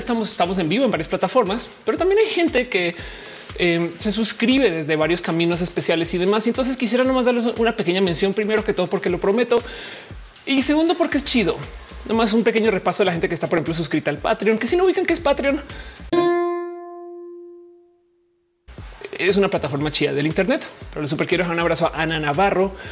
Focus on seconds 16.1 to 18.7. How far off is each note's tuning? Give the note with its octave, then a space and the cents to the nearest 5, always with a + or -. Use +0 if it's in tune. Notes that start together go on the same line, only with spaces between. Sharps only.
F4 -5